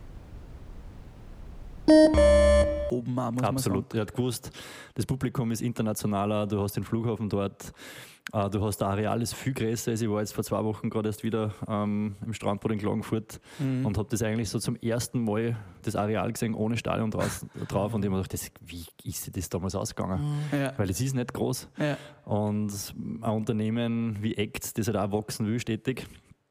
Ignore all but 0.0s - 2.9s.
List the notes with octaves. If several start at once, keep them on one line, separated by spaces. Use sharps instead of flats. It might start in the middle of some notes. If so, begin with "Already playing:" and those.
D#4 D#5
C#2 D5